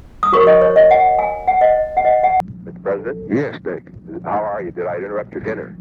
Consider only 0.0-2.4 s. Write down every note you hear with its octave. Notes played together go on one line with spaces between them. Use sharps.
D#6
F#4 A#4 C#5 C#6
D#5
C#5
D#5
F#5
G#5
F#5
D#5
F#5
D#5
F#5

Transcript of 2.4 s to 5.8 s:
President? Yes, Dick. How are you? Did I interrupt your dinner?